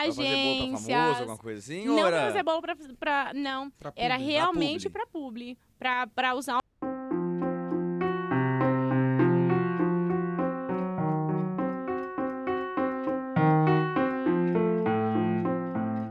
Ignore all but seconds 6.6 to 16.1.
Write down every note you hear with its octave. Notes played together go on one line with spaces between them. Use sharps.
C4
F3
C4
F3
F#4
C3
C4
C3
F3
F#4
F3
F#4
C4
F#3
D#3
F#3
C4
F#4
C4
F#4
C4
C4
D#3
F#4
C4
F3
A3
A2
F3
C4
A2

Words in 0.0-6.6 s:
fazer bolo pra Agências. famoso, alguma coisa assim? não ou pra era... fazer bolo pra, pra- Não, Pra era publi. realmente publi. pra publi. Pra, pra usar